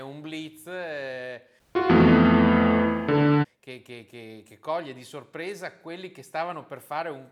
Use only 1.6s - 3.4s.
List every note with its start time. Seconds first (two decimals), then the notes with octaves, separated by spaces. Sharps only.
1.75 F4 F#4
1.89 F2 E3 A3 B3
3.08 D3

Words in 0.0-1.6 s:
un blitz eh,